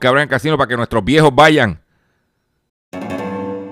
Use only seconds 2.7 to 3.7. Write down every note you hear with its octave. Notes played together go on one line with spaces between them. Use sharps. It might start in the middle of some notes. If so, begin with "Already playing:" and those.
F#2
G#2
F#2
G2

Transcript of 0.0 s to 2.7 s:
que abran casinos para que nuestros viejos vayan.